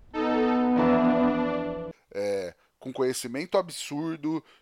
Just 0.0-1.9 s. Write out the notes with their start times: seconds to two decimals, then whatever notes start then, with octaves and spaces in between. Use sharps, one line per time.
0.13 B3 D#4 A4
0.76 F2 E3 D4 A5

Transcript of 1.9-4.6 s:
é, com conhecimento absurdo,